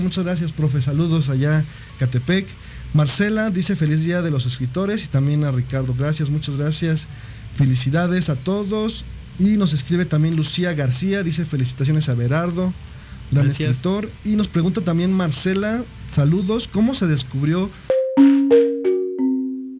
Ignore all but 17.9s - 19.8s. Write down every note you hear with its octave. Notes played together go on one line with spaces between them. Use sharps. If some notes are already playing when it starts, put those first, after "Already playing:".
Already playing: C5
C#4
A#4
F#4
C4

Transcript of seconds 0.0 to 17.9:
Muchas gracias, profe. Saludos allá, Catepec. Marcela dice feliz día de los escritores y también a Ricardo. Gracias, muchas gracias. Felicidades a todos. Y nos escribe también Lucía García, dice felicitaciones a Berardo, gran Gracias. escritor. Y nos pregunta también Marcela, saludos, ¿cómo se descubrió